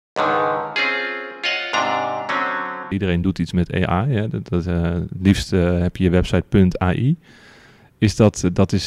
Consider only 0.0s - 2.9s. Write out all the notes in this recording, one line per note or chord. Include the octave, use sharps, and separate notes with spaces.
C#2 G#2 D3 D#3
C4 C#4 F4 G#4
F4 C#5 D#5 F#5
G#2 C3 D4 A#5
D3 F#3 C4 C#4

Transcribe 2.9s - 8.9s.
iedereen doet iets met AI. Hè? Dat, dat, eh, liefst eh, heb je je website .ai. Is dat, dat, is,